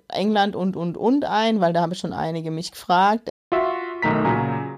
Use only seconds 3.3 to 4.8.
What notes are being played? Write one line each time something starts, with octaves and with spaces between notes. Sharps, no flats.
F4 F#4 E5
B1 D#3 A3 A#5 B6
A#2 C#3 F#3 G#5 A#5